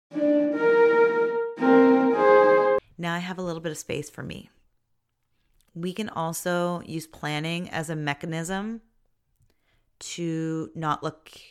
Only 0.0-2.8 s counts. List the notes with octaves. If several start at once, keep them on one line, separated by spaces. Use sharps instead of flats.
D4
A#4
C4 A#4
G#4 C5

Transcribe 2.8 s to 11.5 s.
now I have a little bit of space for me. We can also use planning as a mechanism to not look